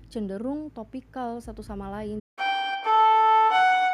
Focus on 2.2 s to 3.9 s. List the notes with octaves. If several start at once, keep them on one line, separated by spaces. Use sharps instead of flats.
G5
A4
F#5